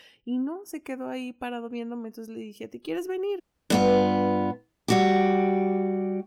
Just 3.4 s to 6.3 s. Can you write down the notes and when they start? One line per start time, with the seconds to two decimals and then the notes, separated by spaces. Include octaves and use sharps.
3.70 G2 B3 F4
4.88 G3 F#4 G4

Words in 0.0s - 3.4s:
y no, se quedó ahí parado viéndome. Entonces le dije, ¿te quieres venir?